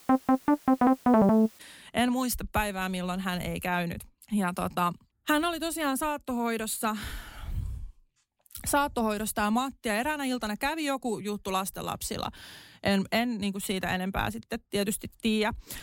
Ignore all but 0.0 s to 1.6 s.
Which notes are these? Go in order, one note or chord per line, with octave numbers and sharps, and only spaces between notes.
C4
C4
D4
C4
B3
C4
B3
A3
G3
A3